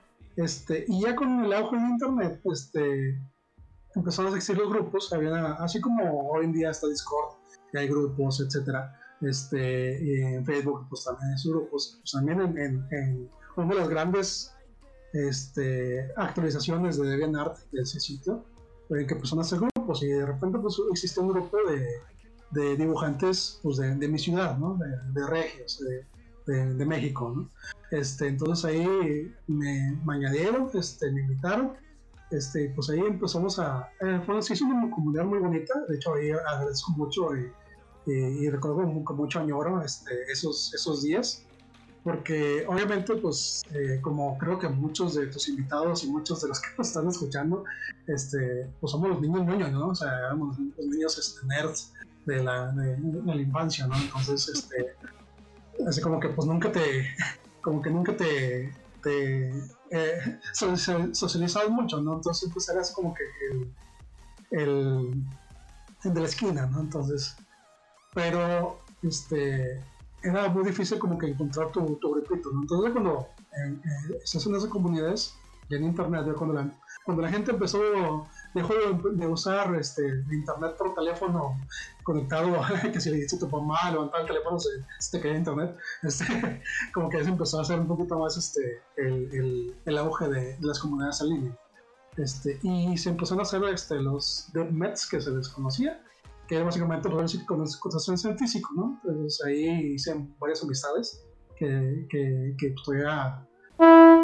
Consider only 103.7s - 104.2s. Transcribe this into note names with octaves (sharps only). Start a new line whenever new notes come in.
E4